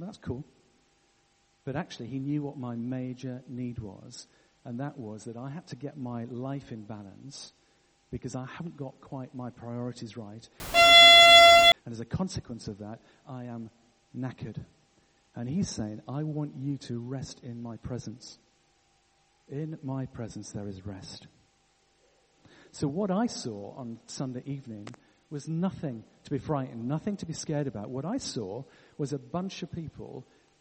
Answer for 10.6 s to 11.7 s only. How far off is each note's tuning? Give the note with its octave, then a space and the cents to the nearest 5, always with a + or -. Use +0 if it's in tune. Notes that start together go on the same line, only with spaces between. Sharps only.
F5 -40